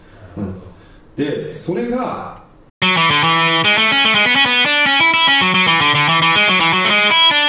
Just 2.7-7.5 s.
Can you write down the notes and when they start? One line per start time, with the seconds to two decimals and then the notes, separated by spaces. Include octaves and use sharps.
2.82 F#3
2.97 E3
3.11 D3
3.24 E3
3.64 G#3
3.78 A3
3.92 C#4
4.05 A3
4.15 G#3
4.25 B3
4.36 C#4
4.46 B3
4.66 D4
4.86 C#4
5.00 E4
5.14 E4
5.27 C#4
5.41 F#3
5.54 F#3
5.67 E3
5.81 D3
5.95 D3
6.09 E3
6.22 E3
6.35 G#3
6.49 F#3
6.60 E3
6.73 F#3
6.85 A3
6.90 G#3
7.10 E4
7.31 D4